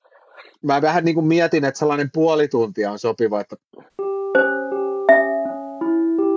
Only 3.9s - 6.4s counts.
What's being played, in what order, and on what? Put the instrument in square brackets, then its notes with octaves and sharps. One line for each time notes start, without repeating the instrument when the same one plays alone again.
[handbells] G4
[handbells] C#4 [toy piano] C5
[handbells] G4
[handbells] C#4 [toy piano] E5
[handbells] C#4
E4
G4